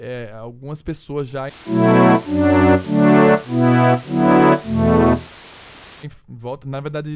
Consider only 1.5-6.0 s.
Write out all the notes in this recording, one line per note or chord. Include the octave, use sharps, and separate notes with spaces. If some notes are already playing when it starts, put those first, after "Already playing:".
B2 F#3 A3 E4
F#2 F#3 D4
D3 F#3 A3 D4
B2 B3 E4
D3 F#3 B3 E4
E2 B2 A3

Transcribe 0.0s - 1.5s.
é, algumas pessoas já